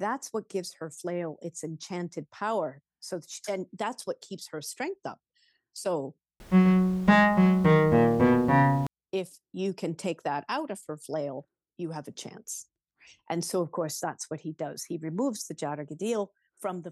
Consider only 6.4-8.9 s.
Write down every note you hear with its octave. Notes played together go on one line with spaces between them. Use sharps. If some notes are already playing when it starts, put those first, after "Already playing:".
F#3
G#3
F#3
D#3
A#2
B2
C#3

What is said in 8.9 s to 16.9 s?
if you can take that out of her flail, you have a chance. And so, of course, that's what he does. He removes the deargadaol from the